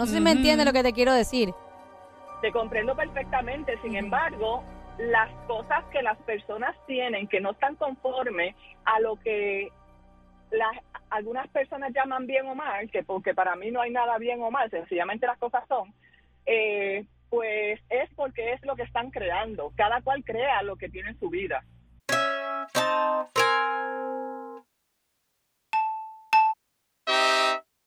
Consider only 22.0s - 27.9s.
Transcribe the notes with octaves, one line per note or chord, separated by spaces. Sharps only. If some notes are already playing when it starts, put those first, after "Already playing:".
C#4 E5
C4 D#4 A5
C4 A#4 G#5
A5
A5
C4 D#4 G4 D#5 E5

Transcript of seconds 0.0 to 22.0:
No sé si me Ujú. entiende lo que te quiero decir. Te comprendo perfectamente, sin embargo, las cosas que las personas tienen que no están conformes a lo que las algunas personas llaman bien o mal, que porque para mí no hay nada bien o mal, sencillamente las cosas son, eh, pues es porque es lo que están creando. Cada cual crea lo que tiene en su vida.